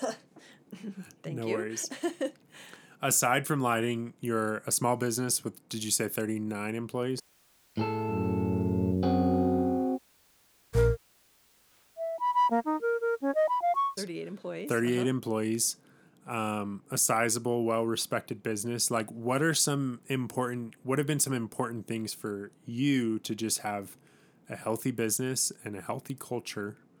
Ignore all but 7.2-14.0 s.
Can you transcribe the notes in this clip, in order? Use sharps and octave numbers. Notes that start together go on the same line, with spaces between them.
A2 G#4 A4
F#2
C4 F#4 G#4
A#1 A#4
E5
B5
B5
A#3
D#4
A#4
A#4
C#4
D#5
B5
F5
C#6